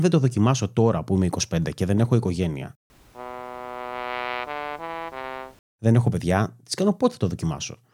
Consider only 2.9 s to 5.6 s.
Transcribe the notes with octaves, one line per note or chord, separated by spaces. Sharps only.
B2
D3
E3
C3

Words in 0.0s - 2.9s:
δεν το δοκιμάσω τώρα που είμαι 25 και δεν έχω οικογένεια,